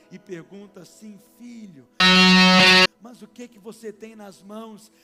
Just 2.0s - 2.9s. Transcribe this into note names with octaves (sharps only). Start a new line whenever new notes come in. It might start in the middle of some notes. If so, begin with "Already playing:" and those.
Already playing: F#3
F#3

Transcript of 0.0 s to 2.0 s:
e pergunta assim: Filho,